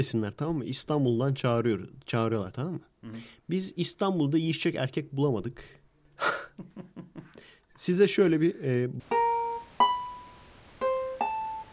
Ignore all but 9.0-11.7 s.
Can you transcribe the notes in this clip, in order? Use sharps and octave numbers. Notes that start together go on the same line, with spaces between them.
A#4
B5
C5
A5